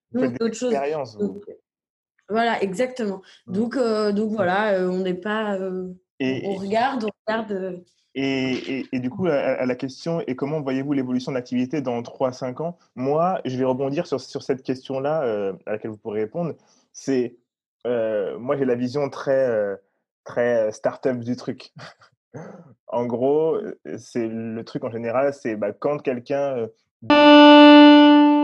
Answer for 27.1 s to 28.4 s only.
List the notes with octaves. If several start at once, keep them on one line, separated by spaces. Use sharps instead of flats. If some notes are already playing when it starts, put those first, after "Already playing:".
Already playing: D4